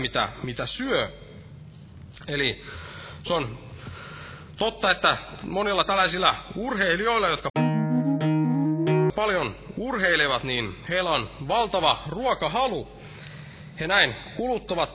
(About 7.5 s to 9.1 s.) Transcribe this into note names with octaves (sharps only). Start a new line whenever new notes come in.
D#3 B3
A3
B3
C#4
D#3 D#4
B3
C#4
D#4
E4
D#3 F#4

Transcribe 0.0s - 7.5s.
mitä, mitä syö. Eli se on totta, että monilla tällaisilla urheilijoilla, jotka